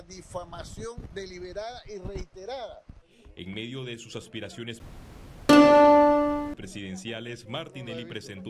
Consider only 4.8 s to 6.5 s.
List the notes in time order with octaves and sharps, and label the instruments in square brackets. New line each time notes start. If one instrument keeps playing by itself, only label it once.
[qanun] D4 A5